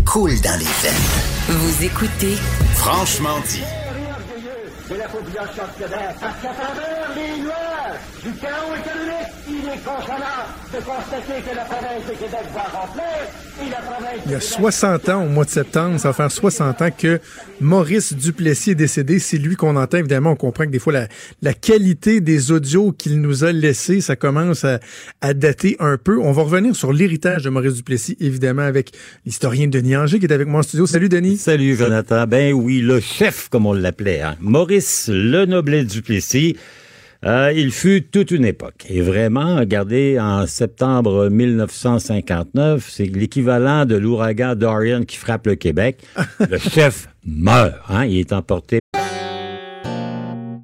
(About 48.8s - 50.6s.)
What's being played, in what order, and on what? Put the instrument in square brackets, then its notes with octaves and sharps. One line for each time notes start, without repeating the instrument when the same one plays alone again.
[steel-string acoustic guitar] G2 F#5 [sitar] F#3 G4
[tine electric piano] B2 A#3 [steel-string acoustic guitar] F3 G#3 D4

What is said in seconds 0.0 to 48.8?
coule dans les veines. Vous écoutez Franchement dit. De la province de Québec va remplir et la province Il y a 60 ans, au mois de septembre, ça va faire 60 ans que Maurice Duplessis est décédé. C'est lui qu'on entend. Évidemment, on comprend que des fois, la, qualité des audios qu'il nous a laissés, ça commence à, à dater un peu. On va revenir sur l'héritage de Maurice Duplessis, évidemment, avec l'historien Denis Anger qui est avec moi en studio. Salut, Denis. Salut, Jonathan. Ben oui, le chef, comme on l'appelait, hein. Maurice Le Noblet Duplessis. Euh, il fut toute une époque. Et vraiment, regardez, en septembre 1959, c'est l'équivalent de l'ouragan Dorian qui frappe le Québec. le chef meurt. Hein? Il est emporté